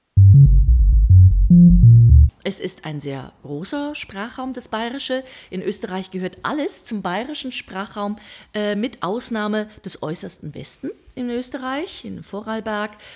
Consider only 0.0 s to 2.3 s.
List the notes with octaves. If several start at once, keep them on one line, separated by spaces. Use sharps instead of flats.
G2
C#3
G1
A#1
G1
G#1
F#2
F#1
F3
F#1
A#2
D2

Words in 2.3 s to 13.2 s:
Es ist ein sehr großer Sprachraum, das Bayerische. In Österreich gehört alles zum bayerischen Sprachraum, äh, mit Ausnahme des äußersten Westen in Österreich, in Vorarlberg